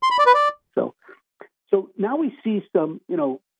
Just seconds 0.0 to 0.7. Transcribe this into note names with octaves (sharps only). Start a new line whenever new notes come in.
C6
B5
D5
B4
D5